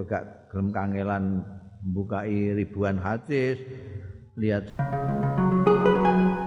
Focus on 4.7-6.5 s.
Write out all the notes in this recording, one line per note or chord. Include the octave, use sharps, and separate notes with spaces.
C#3
C#3
C#2
C#3
F#3
F#3
F#3 G#4
F#2 B4
F#3
F#2 G#5